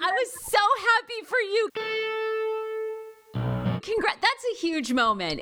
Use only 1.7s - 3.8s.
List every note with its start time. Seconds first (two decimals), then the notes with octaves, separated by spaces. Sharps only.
1.76 A4
3.35 B1
3.66 F#2 F#3